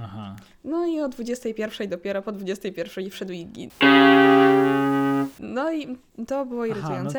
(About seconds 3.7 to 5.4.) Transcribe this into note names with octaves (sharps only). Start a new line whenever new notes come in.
C#3 G4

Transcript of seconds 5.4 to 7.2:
No i to było Aha, no irytujące.